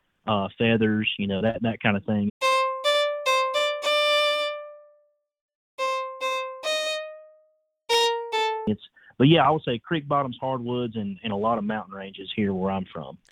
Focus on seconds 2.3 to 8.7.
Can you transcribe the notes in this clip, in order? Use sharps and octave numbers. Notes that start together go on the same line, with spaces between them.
C5
D5
C5
D5
D5
C5
C5
D#5
A#4
A4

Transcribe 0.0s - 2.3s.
uh, feathers, you know that that kind of thing.